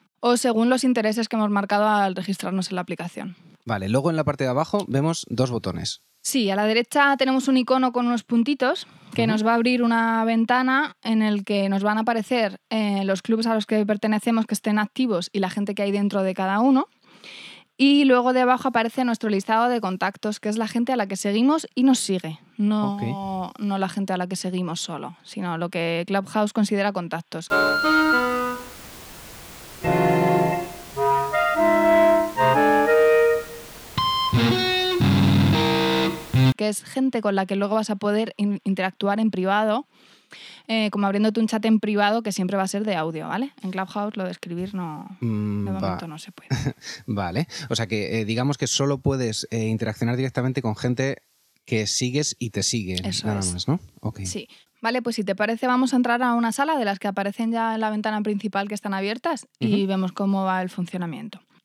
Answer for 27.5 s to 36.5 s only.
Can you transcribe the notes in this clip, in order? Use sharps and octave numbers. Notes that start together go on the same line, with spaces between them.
D3 F#3 G#3 F6
D#4
B3
C#3 E3 F#3 F4 F#4 D#5 F5 A5
C#3
D#5 F5
G#3 D#4 F4 E5
C3 A3 G#4 C5 A#5
G#3 D4 A4 D5 G#5
A#4 D#5
C6
B2 A#3
F#4
G2 C#3
E4 A#4
C3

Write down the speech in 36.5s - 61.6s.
que es gente con la que luego vas a poder in- interactuar en privado, eh, como abriéndote un chat en privado que siempre va a ser de audio, ¿vale? En Clubhouse lo de escribir no, Mm, de va- momento no se puede. Vale. O sea que eh, digamos que solo puedes eh, interaccionar directamente con gente que sigues y te sigue. Eso nada es. más, ¿no? Sí. Vale, pues si te parece, vamos a entrar a una sala de las que aparecen ya en la ventana principal que están abiertas y vemos cómo va el funcionamiento.